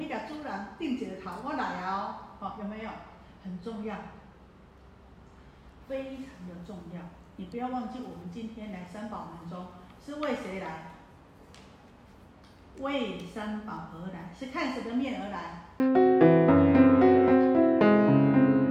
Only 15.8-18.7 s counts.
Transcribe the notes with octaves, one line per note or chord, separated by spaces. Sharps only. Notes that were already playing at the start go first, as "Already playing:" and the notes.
Already playing: C4
F#4
E3
F#2
C4
F#4
C4
E4
G#3
C#3
C4